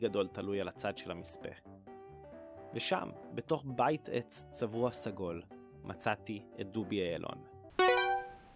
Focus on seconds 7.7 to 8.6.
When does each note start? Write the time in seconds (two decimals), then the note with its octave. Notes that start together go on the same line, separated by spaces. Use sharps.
7.79 F#4
7.88 B4
7.97 G5